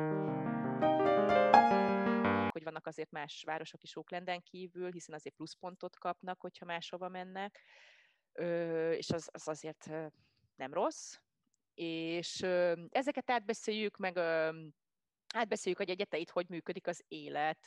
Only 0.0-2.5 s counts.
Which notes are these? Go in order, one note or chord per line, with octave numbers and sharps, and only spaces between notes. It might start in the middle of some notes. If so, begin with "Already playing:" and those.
Already playing: D#3
G3
C3
A#3
C3
D#4 D#5 G5
G4
D5 F5
G#3
D5 F5
C5
A#3 F5 G#5
G3
G3
A#3
G2